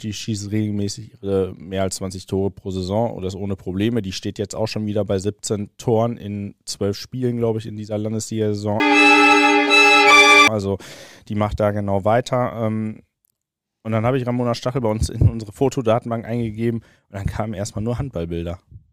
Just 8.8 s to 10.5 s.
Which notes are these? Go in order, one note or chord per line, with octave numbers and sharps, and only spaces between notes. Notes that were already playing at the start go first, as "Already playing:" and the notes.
Already playing: D4 G#4
E6
D4 G#4 E6
D6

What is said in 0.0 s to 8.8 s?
Die schießt regelmäßig ihre mehr als 20 Tore pro Saison und das ohne Probleme. Die steht jetzt auch schon wieder bei 17 Toren in 12 Spielen, glaube ich, in dieser Landesliga-Saison.